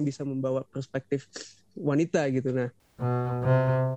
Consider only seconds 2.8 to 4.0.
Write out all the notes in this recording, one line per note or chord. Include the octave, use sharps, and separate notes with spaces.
B2
C3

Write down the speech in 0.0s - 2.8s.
bisa membawa perspektif wanita gitu. Nah